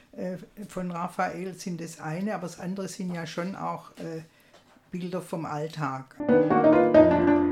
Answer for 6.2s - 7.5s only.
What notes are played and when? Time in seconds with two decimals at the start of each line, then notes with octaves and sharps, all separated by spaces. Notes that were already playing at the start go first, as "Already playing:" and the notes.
Already playing: D4
6.28 D#3 B3
6.50 A#3 F#4
6.64 D#4
6.72 F4 B4
6.94 F2 D#4
7.11 D4
7.16 F3
7.27 D4